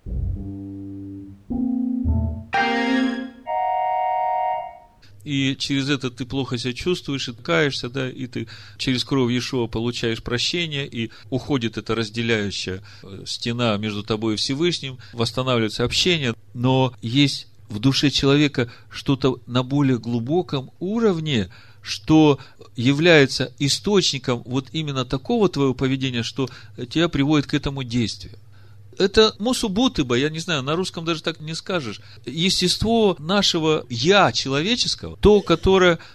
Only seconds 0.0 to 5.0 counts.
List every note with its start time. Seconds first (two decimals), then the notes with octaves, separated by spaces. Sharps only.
0.06 F1 B1 F#2
0.36 G2
1.50 A#3 C4
2.04 E2 G2 A#2 A3
2.54 A#3 C4 G4 A#4 F5 G5 G#6
3.47 D#5 F5 F#5 A#5